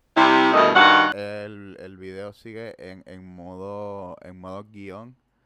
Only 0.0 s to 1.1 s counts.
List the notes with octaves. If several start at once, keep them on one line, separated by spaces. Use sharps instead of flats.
C3 G3 E4
G2 B2 D#3 E3 A3 D#5
G2 D#3 F#4 F5 F#5